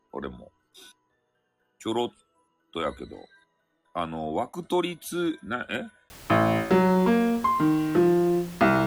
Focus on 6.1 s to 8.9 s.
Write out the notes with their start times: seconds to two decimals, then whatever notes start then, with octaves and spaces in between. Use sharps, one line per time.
6.30 A1
6.71 F#3
7.06 A#3
7.44 C6
7.60 D#3
7.95 F3
8.61 C2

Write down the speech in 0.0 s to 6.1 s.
俺も。ちょろっとやけど。あの、枠取りツー、な、え？